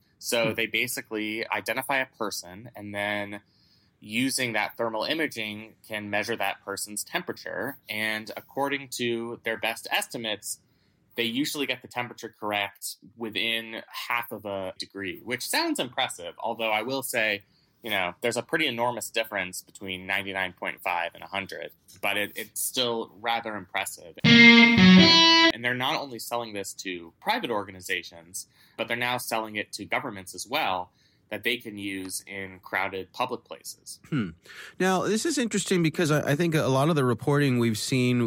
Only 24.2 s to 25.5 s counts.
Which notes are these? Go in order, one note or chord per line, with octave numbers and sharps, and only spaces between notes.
A#3
F#3
E4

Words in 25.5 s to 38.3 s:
And they're not only selling this to private organizations, but they're now selling it to governments as well that they can use in crowded public places. Hmm. Now, this is interesting because I, I, think a lot of the reporting we've seen